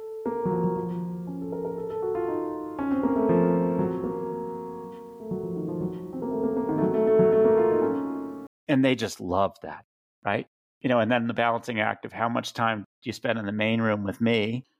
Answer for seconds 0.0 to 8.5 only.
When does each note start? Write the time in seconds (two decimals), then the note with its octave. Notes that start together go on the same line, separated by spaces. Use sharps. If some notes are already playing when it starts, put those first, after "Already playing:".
Already playing: A4
0.26 A#3
0.45 F#3
0.51 F3
0.64 F#3
0.76 F3
1.27 C#4
1.41 A4
1.52 A#4
1.65 A#4
1.78 A4
1.90 A4
2.02 F#4
2.15 F4
2.28 D#4
2.79 C#4
2.91 C4
3.03 A#3
3.16 A3
3.29 F3
3.79 F#3
4.04 A#3
5.20 A3
5.31 F#3
5.43 F3
5.56 D#3
5.68 F3
5.81 F#3
6.13 C4
6.22 A#3
6.31 A3
6.44 A#3
6.57 A#3
6.69 D#3
6.78 A3
6.82 F#3
6.94 A3
7.07 A3
7.19 F#3
7.32 A3
7.45 A#3
7.58 F4
7.70 D#4
7.82 C#4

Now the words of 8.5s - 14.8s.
And they just love that, right? You know, and then the balancing act of how much time do you spend in the main room with me?